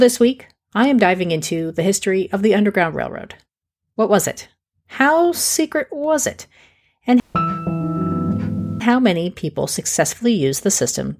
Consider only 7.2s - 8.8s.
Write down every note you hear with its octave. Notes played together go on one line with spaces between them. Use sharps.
E3 E6
E3
E3
D#4
F#2
B3
G#2
E3
E3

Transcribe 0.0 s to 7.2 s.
this week, I am diving into the history of the Underground Railroad. What was it? How secret was it? And